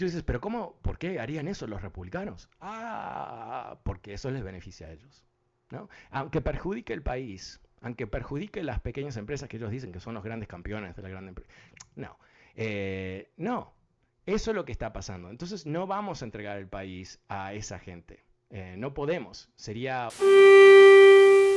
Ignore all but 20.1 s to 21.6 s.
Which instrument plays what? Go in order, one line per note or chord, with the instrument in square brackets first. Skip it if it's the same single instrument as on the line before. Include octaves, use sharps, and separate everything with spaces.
[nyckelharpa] G4